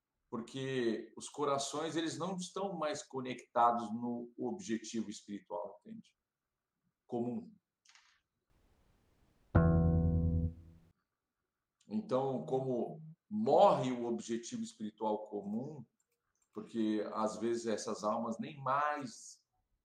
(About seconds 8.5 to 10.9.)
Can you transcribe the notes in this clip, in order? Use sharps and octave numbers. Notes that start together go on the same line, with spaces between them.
F#1 E2